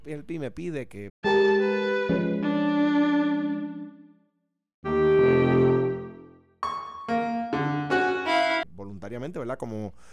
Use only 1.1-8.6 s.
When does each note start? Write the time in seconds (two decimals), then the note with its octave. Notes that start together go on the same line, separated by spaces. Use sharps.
1.25 G#3 G4 A#4 A5
1.60 B4
2.09 F3 G#3 C#4
2.43 D4
4.84 D#2 A3 D#4 G4
5.17 F1
6.63 C#6
7.08 A#3
7.53 D3
7.90 C#4 F#4 F#5
8.25 E4 F5